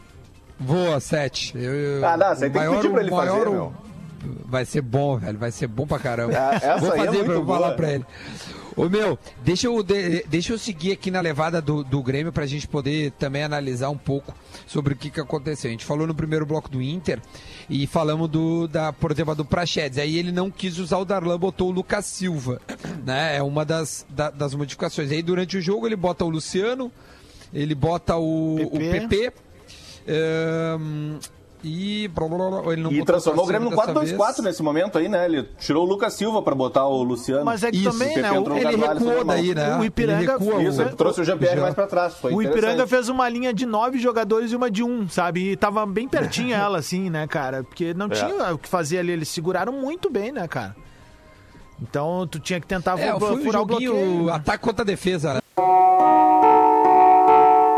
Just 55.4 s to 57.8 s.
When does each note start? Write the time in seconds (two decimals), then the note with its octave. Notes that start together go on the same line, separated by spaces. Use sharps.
55.57 F#3
55.99 D#4
56.42 A4
56.84 F#4
57.28 A4